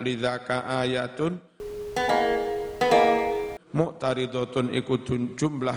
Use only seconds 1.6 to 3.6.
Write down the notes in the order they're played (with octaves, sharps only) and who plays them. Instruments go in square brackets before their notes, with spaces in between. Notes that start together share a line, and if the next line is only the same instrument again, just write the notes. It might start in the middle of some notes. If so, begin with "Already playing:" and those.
Already playing: [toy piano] G#4
[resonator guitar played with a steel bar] B3
[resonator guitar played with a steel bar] A#3 [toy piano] E4 G#4 D#5 G#5
[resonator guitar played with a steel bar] B3
[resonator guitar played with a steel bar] A#3 [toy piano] E4 G#4 D#5 G#5